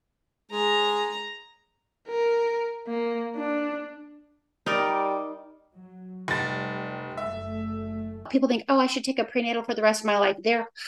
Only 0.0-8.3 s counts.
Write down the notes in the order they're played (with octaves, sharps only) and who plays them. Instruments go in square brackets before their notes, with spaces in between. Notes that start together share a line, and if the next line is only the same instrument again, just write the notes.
[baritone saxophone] G#3 [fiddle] A#5
[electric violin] A#4
A#3
D4
[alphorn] G3 [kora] D#4 A#4 D5
[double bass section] F#3
[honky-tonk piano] F1 A6 [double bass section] C3 G3
[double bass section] F#1 A3 [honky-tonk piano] E5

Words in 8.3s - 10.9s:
People think, oh, I should take a prenatal for the rest of my life. They're